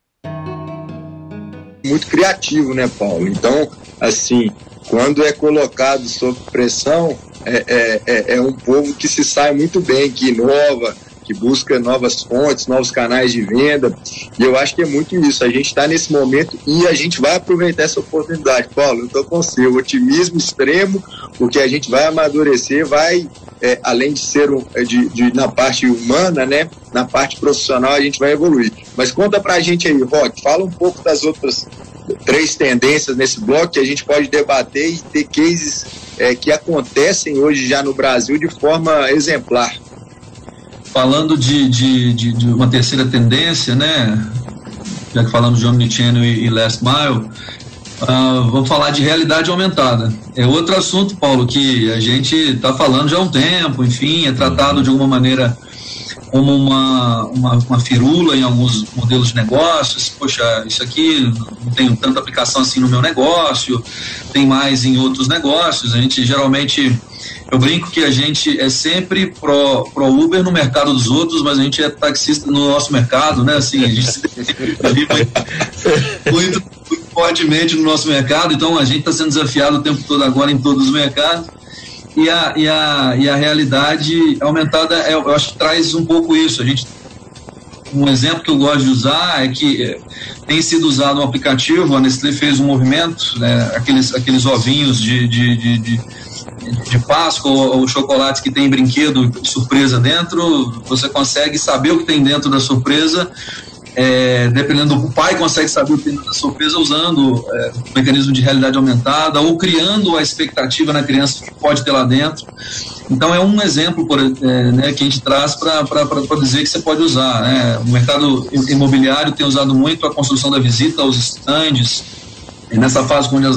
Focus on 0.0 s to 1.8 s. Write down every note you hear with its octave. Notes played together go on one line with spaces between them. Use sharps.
F#2 D#3 E4
F#4
E4
A#3
G#3
B3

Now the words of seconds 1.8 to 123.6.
muito criativo, né, Paulo? Então, assim, quando é colocado sob pressão, é, é, é, é um povo que se sai muito bem, que inova, que busca novas fontes, novos canais de venda. E eu acho que é muito isso. A gente está nesse momento e a gente vai aproveitar essa oportunidade. Paulo, eu estou com. O otimismo extremo, porque a gente vai amadurecer, vai é, além de ser um, é, de, de, na parte humana, né, na parte profissional a gente vai evoluir. Mas conta pra gente aí, Rock, fala um pouco das outras três tendências nesse bloco que a gente pode debater e ter cases é, que acontecem hoje já no Brasil de forma exemplar. Falando de, de, de, de uma terceira tendência, né, já que falamos de Omnichannel e, e Last Mile, Uh, vamos falar de realidade aumentada. É outro assunto, Paulo, que a gente está falando já há um tempo, enfim, é tratado de alguma maneira como uma, uma, uma, firula em alguns modelos de negócios. Poxa, isso aqui não tem tanta aplicação assim no meu negócio, tem mais em outros negócios. A gente geralmente, eu brinco que a gente é sempre pro, pro Uber no mercado dos outros, mas a gente é taxista no nosso mercado, né? Assim, a gente se muito, fortemente no nosso mercado, então a gente está sendo desafiado o tempo todo agora em todos os mercados. E a, e a, e a realidade aumentada, é, eu acho que traz um pouco isso. A gente, um exemplo que eu gosto de usar é que é, tem sido usado um aplicativo, a Nestlé fez um movimento, né, aqueles, aqueles ovinhos de, de, de, de, de Páscoa ou, ou chocolates que tem brinquedo surpresa dentro, você consegue saber o que tem dentro da surpresa é, dependendo do pai consegue saber o tempo da surpresa usando é, o mecanismo de realidade aumentada ou criando a expectativa na criança que pode ter lá dentro. Então é um exemplo por, é, né, que a gente traz para dizer que você pode usar. Né? O mercado imobiliário tem usado muito a construção da visita, os estandes, nessa fase as,